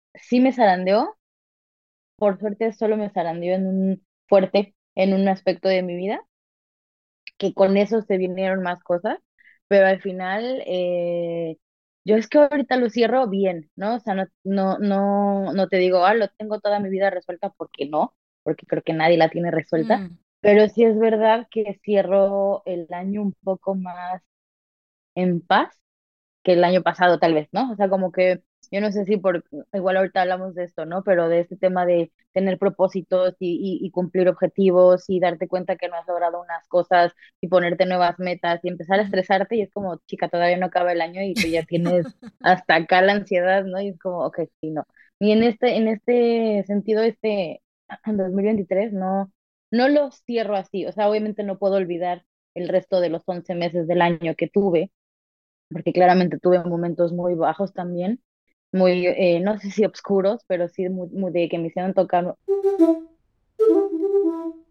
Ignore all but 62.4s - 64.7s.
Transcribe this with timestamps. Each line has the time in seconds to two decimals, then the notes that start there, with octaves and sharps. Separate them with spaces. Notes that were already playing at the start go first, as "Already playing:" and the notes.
62.48 G4
62.63 G4
62.79 E4
63.59 A4
63.68 E4
63.75 G4
63.91 E4
64.01 G4
64.12 G4
64.23 E4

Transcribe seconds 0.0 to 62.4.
Sí me zarandeó, por suerte solo me zarandeó en un fuerte, en un aspecto de mi vida, que con eso se vinieron más cosas, pero al final, eh, yo es que ahorita lo cierro bien, ¿no? O sea, no, no, no, no te digo, ah, lo tengo toda mi vida resuelta, porque no, porque creo que nadie la tiene resuelta, Mm, pero sí es verdad que cierro el año un poco más en paz que el año pasado, tal vez, ¿no? O sea, como que yo no sé si por, igual ahorita hablamos de esto, ¿no? Pero de este tema de tener propósitos y, y, y cumplir objetivos y darte cuenta que no has logrado unas cosas y ponerte nuevas metas y empezar a estresarte y es como, chica, todavía no acaba el año y tú ya tienes hasta acá la ansiedad, ¿no? Y es como, ok, sí, no. Y en este, en este sentido, este 2023 no, no lo cierro así, o sea, obviamente no puedo olvidar el resto de los 11 meses del año que tuve, porque claramente tuve momentos muy bajos también, muy, eh, no sé si oscuros, pero sí muy, muy de que me hicieron tocar